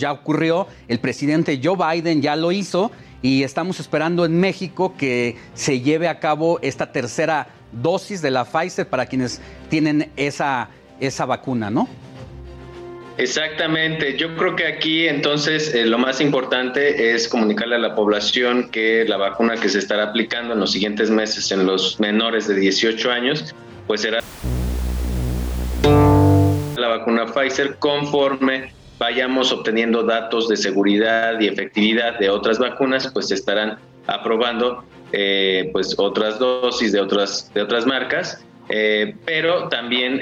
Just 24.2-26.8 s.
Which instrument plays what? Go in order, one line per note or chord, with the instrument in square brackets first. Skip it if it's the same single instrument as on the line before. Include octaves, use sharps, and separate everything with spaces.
[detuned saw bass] B1
[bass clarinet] G2 [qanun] D3